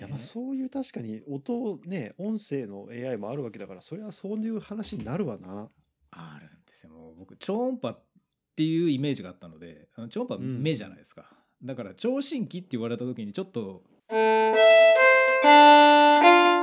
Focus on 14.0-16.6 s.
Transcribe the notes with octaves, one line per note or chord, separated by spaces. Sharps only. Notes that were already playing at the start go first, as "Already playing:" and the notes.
A3
E5
C5
D4
F4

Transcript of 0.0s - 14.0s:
いやまあそういう確かに音ね音声の AI もあるわけだからそれはそういう話になるわな。あるんですよ。もう僕超音波っていうイメージがあったのであの超音波は目じゃないですか、だから聴診器って言われた時にちょっと